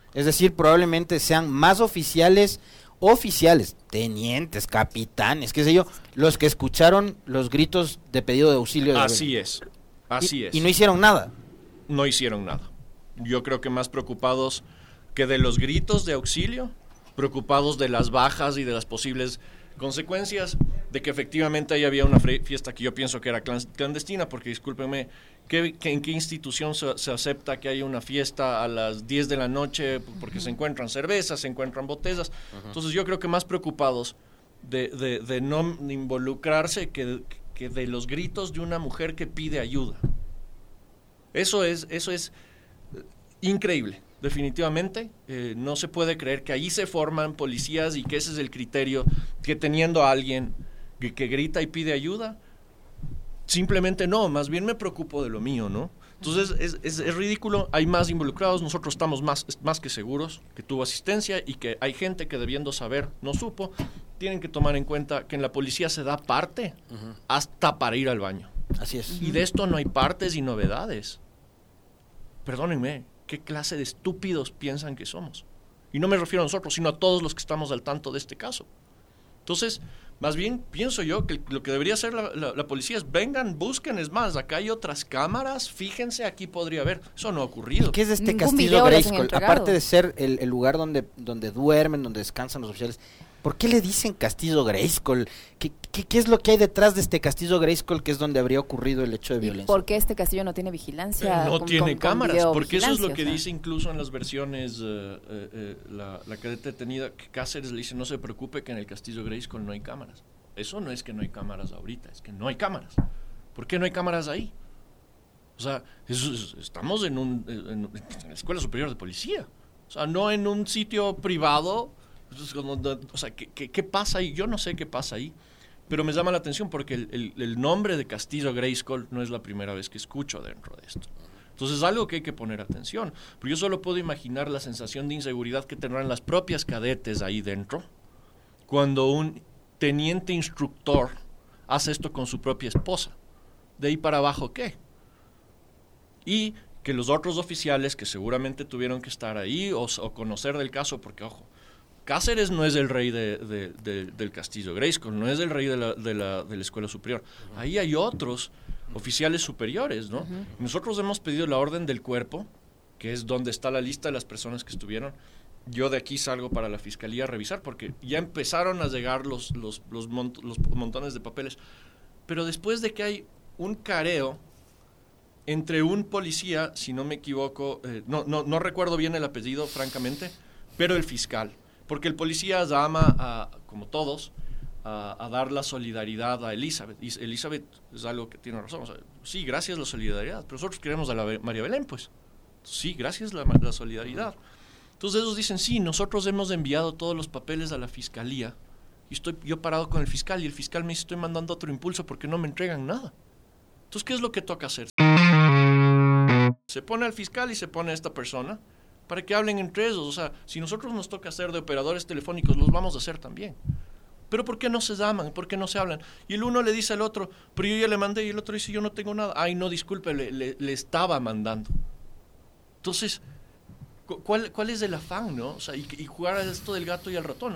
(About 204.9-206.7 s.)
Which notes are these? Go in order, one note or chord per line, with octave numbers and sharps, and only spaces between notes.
D#3
F3
D#3
C#3
B2